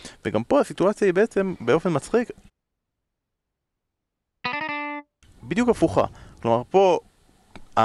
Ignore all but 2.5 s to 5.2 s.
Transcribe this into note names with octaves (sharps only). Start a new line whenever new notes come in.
B3
D4
D#4
D4